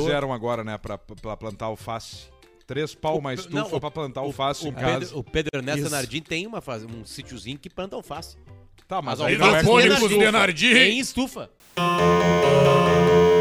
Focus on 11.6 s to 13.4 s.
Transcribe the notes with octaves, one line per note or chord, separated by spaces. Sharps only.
F3
F2
F2
C#3
F3
F2
F2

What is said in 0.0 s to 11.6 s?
fizeram agora, né, pra, pra plantar alface. Três pau uma estufa não, o- pra plantar alface O em casa. Pedro, o Pedro Ernesto Isso. Nardim tem uma um sítiozinho que planta alface. Tá, mas Mas aí não é tem com estufa. estufa. Nardim. Tem estufa.